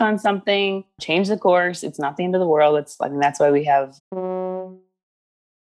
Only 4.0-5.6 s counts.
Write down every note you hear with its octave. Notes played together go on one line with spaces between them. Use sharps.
F#3